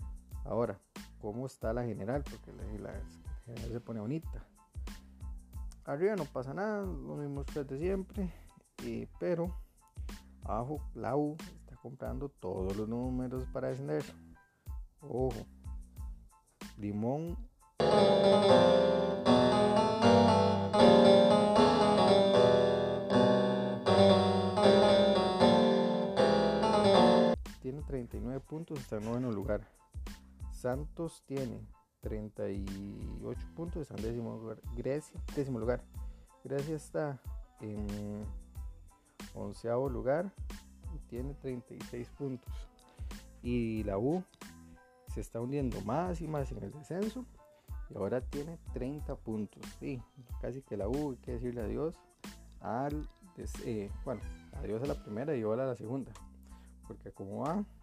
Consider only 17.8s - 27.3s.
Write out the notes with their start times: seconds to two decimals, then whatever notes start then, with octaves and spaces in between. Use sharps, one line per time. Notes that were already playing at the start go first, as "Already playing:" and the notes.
Already playing: D2 C#3 E3
17.91 G#3
17.98 G3
18.24 G3
18.32 G#3
18.42 G3
18.49 E2 C3 F3
19.26 E2 B2 F#3
19.52 G#3
19.77 A3
20.02 G2 E3 A#3
20.28 A3
20.74 G#3
20.79 D#2 C#3 F3 G3
21.05 G3
21.31 G#3
21.56 E2 C#3 E3 A3
21.81 G#3
21.98 F#3
22.08 G3
22.34 E2 B2
23.10 C2 B2
23.86 G2 D#3 F#3
23.98 G3
24.10 F#3
24.57 G#3
24.63 C#2 C3 D#3 G3
24.82 G#3
24.89 G3
25.15 F#3
25.40 D#2 D3 F3 G3
26.17 C#2 C3 E3
26.63 A3
26.73 G#3
26.84 G3
26.94 D#2 D3 F3 F#3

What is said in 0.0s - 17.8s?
Ahora, ¿cómo está la general? Porque la, la general se pone bonita. Arriba no pasa nada, los mismos tres de siempre. pero abajo la U está comprando todos los números para descender. Ojo. Limón